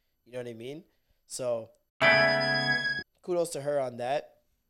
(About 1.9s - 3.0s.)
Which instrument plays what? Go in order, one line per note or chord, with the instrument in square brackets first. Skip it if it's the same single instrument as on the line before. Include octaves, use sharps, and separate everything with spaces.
[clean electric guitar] C#3 G#3 B3 [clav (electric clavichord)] A3 D5 G5 [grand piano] E5 [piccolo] G#6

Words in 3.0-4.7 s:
kudos to her on that.